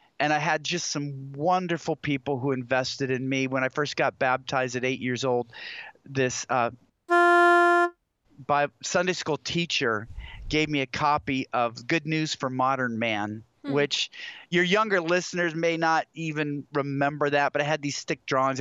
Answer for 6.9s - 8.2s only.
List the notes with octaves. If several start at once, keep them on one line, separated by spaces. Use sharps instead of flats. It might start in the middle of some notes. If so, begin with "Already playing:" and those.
F4